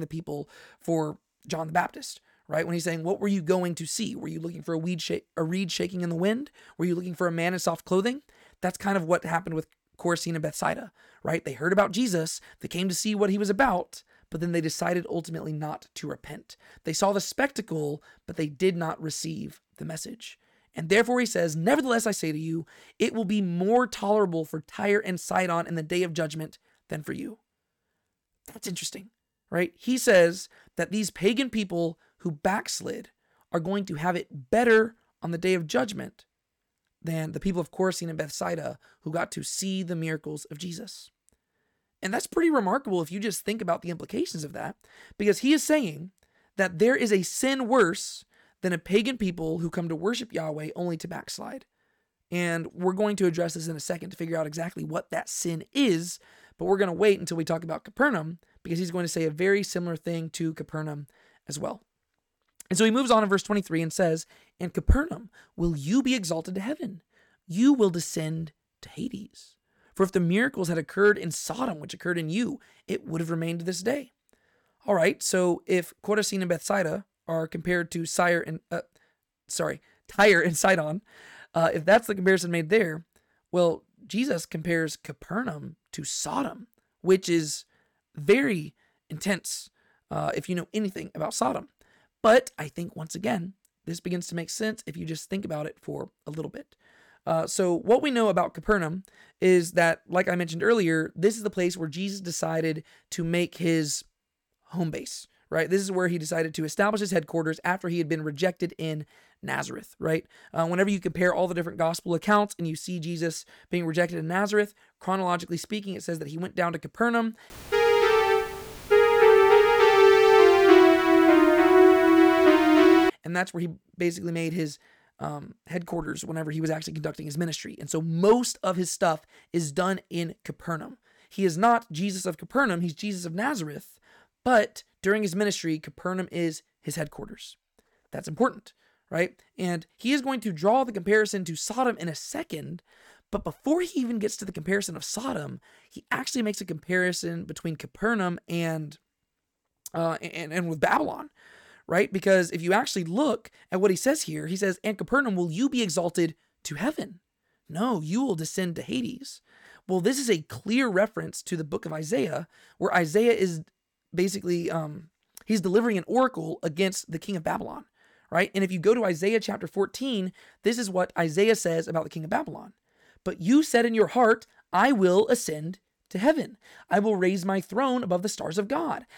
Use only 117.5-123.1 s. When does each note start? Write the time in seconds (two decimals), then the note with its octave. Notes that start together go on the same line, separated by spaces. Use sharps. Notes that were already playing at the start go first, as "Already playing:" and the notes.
117.72 G#4 A#4
118.01 G4 A4
118.90 G#4 A#4
119.20 G4 A4
119.50 G#4 A#4
119.79 G4 A4
120.38 F4 G4
120.68 E4 F#4
120.97 E4 F#4
121.27 D#4 F4
121.57 E4 F#4
122.16 E4 F#4
122.46 D#4 F4
122.75 E4 F#4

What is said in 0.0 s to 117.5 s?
the people for John the Baptist, right? When he's saying, What were you going to see? Were you looking for a, weed sh- a reed shaking in the wind? Were you looking for a man in soft clothing? That's kind of what happened with Chorazin and Bethsaida, right? They heard about Jesus, they came to see what he was about, but then they decided ultimately not to repent. They saw the spectacle, but they did not receive the message. And therefore he says, Nevertheless, I say to you, it will be more tolerable for Tyre and Sidon in the day of judgment than for you. That's interesting, right? He says that these pagan people who backslid are going to have it better on the day of judgment than the people of Chorazin and Bethsaida who got to see the miracles of Jesus. And that's pretty remarkable if you just think about the implications of that, because he is saying that there is a sin worse than a pagan people who come to worship Yahweh only to backslide. And we're going to address this in a second to figure out exactly what that sin is, but we're going to wait until we talk about Capernaum because he's going to say a very similar thing to Capernaum as well. And so he moves on in verse 23 and says, And Capernaum, will you be exalted to heaven? You will descend to Hades. For if the miracles had occurred in Sodom, which occurred in you, it would have remained to this day. All right, so if Chorazin and Bethsaida are compared to Sire and, uh, sorry, Tyre and Sidon, uh, if that's the comparison made there, well, Jesus compares Capernaum to Sodom, which is very intense uh, if you know anything about Sodom. But I think once again, this begins to make sense if you just think about it for a little bit. Uh, so, what we know about Capernaum is that, like I mentioned earlier, this is the place where Jesus decided to make his home base, right? This is where he decided to establish his headquarters after he had been rejected in Nazareth, right? Uh, whenever you compare all the different gospel accounts and you see Jesus being rejected in Nazareth, chronologically speaking, it says that he went down to Capernaum,